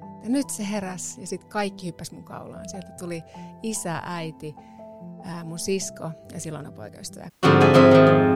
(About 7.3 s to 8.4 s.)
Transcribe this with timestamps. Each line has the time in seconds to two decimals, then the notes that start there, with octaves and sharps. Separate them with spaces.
7.43 G#2 D3 F3 G3 C4 F#4
7.60 F#4 G#4 A4 E5 G#5
7.74 G#2 F3 C4 E5 G#5
7.91 D#3 F3
8.07 F2